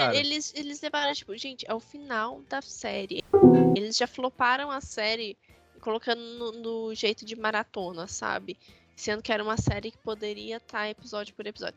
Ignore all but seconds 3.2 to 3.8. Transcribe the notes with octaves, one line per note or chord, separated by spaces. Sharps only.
G4
E2 C3 E3 B3 F#4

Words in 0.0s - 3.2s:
né, eles, eles levaram, tipo, gente, é o final da série.